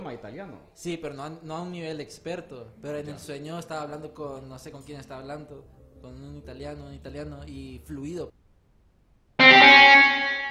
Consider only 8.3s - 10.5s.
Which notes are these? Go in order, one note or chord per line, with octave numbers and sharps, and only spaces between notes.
C4
G4
C#4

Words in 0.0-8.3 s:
idioma italiano? Sí, pero no a, no a un nivel experto. Pero en el sueño estaba hablando con, no sé con quién estaba hablando, con un italiano, un italiano, y fluido.